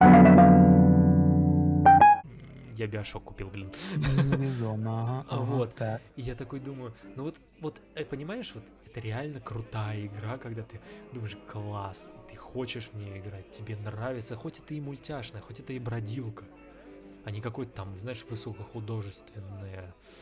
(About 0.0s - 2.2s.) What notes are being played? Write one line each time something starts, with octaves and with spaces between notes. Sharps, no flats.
F2 D3 F#3 B3 F#5
F5
E5
F5
G5
G#5